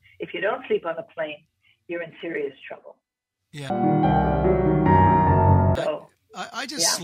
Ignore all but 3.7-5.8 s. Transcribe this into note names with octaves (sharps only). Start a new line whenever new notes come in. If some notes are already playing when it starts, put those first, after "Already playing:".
Already playing: A#2 G3 F#5
D#3
C2 G5
G3
F#3
D#3
F#2 A#5
F#2
F#1 A5
F#1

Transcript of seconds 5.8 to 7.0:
So, I, I just yeah.